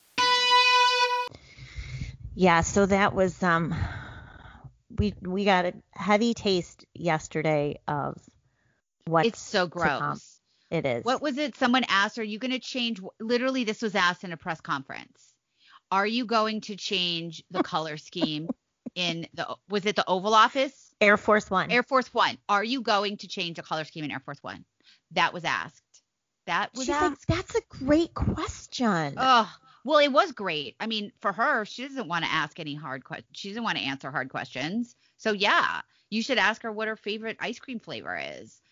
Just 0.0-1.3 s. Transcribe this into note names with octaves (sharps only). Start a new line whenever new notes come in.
B4 B5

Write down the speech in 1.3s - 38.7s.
yeah, so that was um we we got a heavy taste yesterday of what It's so gross. It is. What was it? Someone asked, "Are you going to change?" Literally, this was asked in a press conference. Are you going to change the color scheme in the? Was it the Oval Office? Air Force One. Air Force One. Are you going to change the color scheme in Air Force One? That was asked. That was She's asked. Like, That's a great question. Oh, well, it was great. I mean, for her, she doesn't want to ask any hard questions. She doesn't want to answer hard questions. So yeah, you should ask her what her favorite ice cream flavor is.